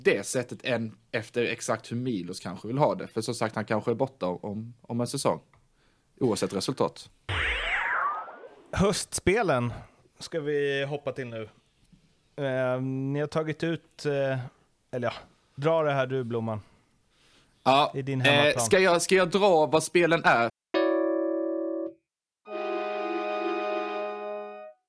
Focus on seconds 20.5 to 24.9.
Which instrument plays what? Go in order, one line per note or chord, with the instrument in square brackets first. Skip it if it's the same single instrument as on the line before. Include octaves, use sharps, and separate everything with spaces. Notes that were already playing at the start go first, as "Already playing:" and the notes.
[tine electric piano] E4 F#4 C#5 D5
[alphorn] G#3 [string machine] E4 F4 G4 [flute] D#5 [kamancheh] F#5 D#6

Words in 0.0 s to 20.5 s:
det sättet än efter exakt hur Milos kanske vill ha det. För som sagt, han kanske är borta om, om en säsong. Oavsett resultat. Höstspelen ska vi hoppa till nu. Eh, ni har tagit ut, eh, eller ja, dra det här du Blomman. Ja, I din eh, ska, jag, ska jag dra vad spelen är?